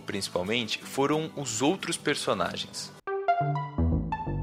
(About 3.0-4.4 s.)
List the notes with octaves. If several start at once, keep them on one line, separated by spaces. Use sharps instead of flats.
G4
F5
D3
B5
E2
A1
A5
G1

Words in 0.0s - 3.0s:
principalmente foram os outros personagens.